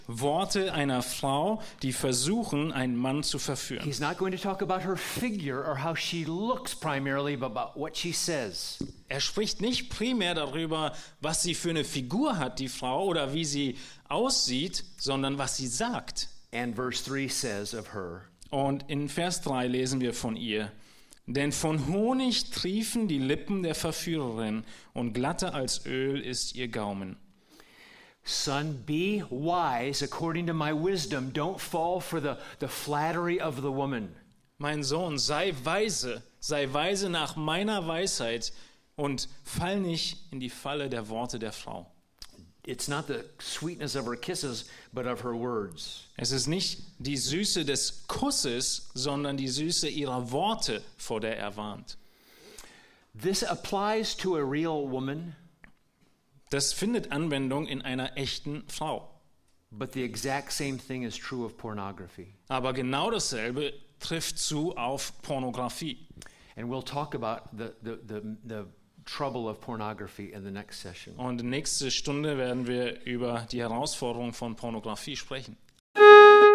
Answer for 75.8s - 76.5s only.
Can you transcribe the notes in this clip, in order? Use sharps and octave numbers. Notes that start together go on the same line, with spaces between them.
G#4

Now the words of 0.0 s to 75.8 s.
Worte einer Frau, die versuchen, einen Mann zu verführen. He's not going to talk about her figure or how she looks primarily, but about what she says. Er spricht nicht primär darüber, was sie für eine Figur hat, die Frau, oder wie sie aussieht, sondern was sie sagt. And verse 3 says of her, Und in Vers 3 lesen wir von ihr. Denn von Honig triefen die Lippen der Verführerin und glatter als Öl ist ihr Gaumen. Son, be wise according to my wisdom. Don't fall for the, the flattery of the woman. Mein Sohn, sei weise, sei weise nach meiner Weisheit und fall nicht in die Falle der Worte der Frau. It's not the sweetness of her kisses, but of her words. Es ist nicht die Süße des Kusses, sondern die Süße ihrer Worte, vor der er warnt. This applies to a real woman, Das findet Anwendung in einer echten Frau. but the exact same thing is true of pornography. Aber genau dasselbe trifft zu auf Pornografie. And we'll talk about the, the, the, the trouble of pornography in the next session. Und nächste Stunde werden wir über die Herausforderung von Pornografie sprechen.